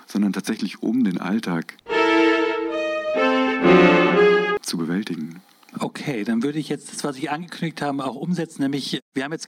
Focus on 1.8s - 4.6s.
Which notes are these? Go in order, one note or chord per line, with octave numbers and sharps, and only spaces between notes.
E4 A4 A#4
D#5
C4 A4
F3 F#3 C4 D4 F#4 A4
G#4